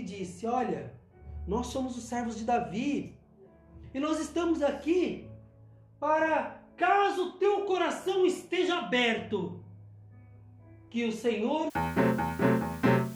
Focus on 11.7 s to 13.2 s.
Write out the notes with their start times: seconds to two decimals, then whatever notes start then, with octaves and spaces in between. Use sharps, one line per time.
11.75 E2
11.96 C3 F#3 A3 C4
12.18 E2
12.39 C3 F#3 A3 C4
12.61 E2
12.83 C3 F#3 A3 C4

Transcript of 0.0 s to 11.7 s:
disse: Olha, nós somos os servos de Davi e nós estamos aqui para, caso teu coração esteja aberto, que o Senhor